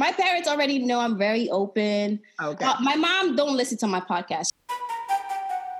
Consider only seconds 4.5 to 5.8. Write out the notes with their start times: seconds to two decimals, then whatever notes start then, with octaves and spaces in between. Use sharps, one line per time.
4.69 B5
4.89 A#5
5.09 G5
5.29 G5
5.49 F#5